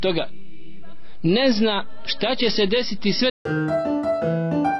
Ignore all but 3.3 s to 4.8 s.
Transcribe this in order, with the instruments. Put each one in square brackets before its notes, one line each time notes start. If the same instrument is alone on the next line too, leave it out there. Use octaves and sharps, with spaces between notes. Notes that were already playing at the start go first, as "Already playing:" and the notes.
[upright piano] D#3
E5
D4
E5
E3
D4
G5